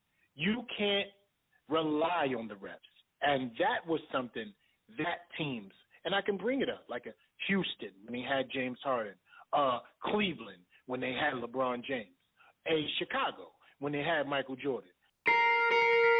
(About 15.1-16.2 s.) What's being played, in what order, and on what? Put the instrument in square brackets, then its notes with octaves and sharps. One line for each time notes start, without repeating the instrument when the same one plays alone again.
[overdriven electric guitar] A#4 [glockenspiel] C7
[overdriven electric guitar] A#4 [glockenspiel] C#7
[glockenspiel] C7
C7
B6